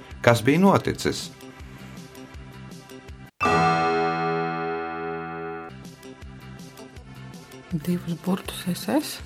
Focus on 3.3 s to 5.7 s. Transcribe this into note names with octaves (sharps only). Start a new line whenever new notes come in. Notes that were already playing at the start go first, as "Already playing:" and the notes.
E2 D6 E7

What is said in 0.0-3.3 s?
Kas bija noticis?